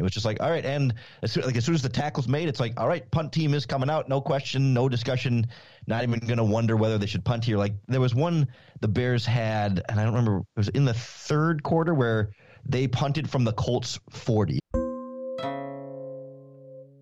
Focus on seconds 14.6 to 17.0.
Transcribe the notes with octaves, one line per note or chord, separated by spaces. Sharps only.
B3 E4 C5
C#3 E5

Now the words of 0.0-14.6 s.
It was just like, all right, and as soon, like as soon as the tackle's made, it's like, all right, punt team is coming out, no question, no discussion, not even to wonder whether they should punt here. Like there was one the Bears had, and I don't remember, it was in the third quarter where they punted from the Colts 40.